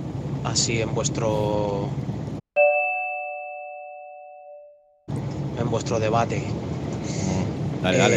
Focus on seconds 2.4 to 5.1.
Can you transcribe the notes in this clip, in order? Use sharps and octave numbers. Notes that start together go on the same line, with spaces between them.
D5 F#5 E7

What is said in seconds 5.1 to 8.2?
en vuestro debate. Dale, dale.